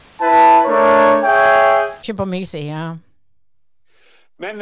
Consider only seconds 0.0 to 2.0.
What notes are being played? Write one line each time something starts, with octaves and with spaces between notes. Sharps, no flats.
E4 B4 A5
A3 D4 A#4 C#5
G#4 C#5 E5 G5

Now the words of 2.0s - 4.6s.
ikke på min side. Men